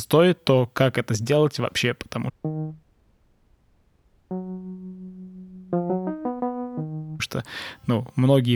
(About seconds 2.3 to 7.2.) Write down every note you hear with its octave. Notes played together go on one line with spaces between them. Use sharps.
D#3
F#3
F3
F#3
D#4
B3
B3
D#3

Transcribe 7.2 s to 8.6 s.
что, ну, многие